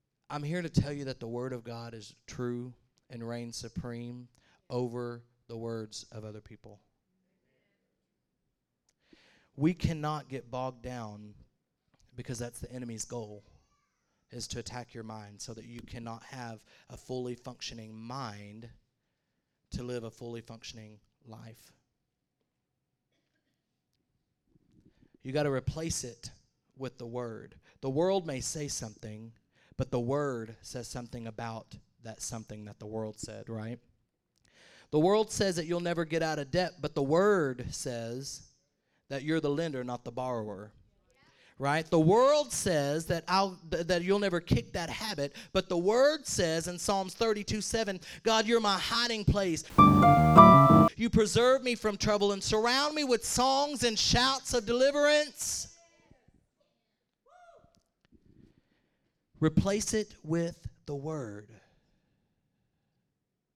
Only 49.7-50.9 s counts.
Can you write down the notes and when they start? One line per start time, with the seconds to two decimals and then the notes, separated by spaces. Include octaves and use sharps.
49.78 F#1 D2 G2 D6
50.02 F#1 D3 F5
50.17 D#2
50.36 D1 A2 F#3 E5 B5 D6
50.53 C#3
50.69 F#2 A2 D#3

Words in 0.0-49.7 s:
i'm here to tell you that the word of god is true and reigns supreme over the words of other people. We cannot get bogged down because that's the enemy's goal is to attack your mind so that you cannot have a fully functioning mind to live a fully functioning life. You got to replace it with the word. The world may say something, but the word says something about that something that the world said, right? The world says that you'll never get out of debt, but the word says that you're the lender, not the borrower right? The world says that I'll that you'll never kick that habit, but the word says in Psalms 32 7, God, you're my hiding place.